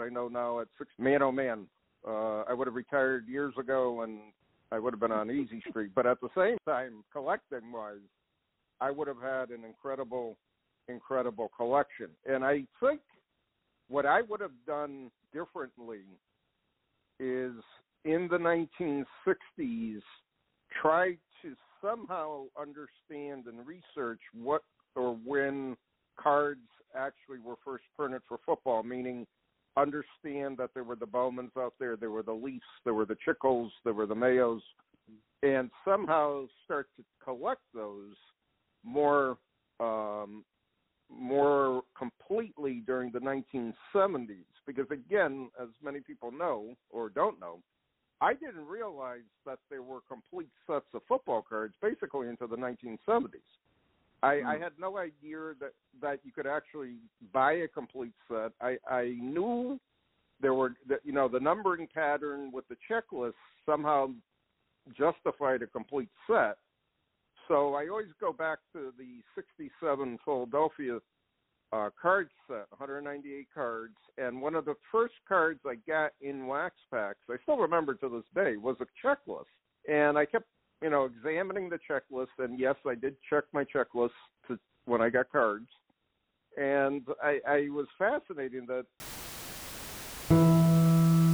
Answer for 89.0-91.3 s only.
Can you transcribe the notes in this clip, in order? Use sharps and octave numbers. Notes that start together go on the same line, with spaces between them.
E3